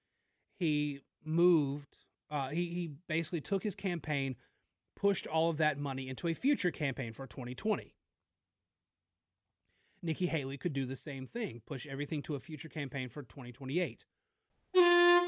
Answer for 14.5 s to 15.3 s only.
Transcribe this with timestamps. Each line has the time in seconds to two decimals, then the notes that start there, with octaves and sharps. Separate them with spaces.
14.74 F#4
14.80 F4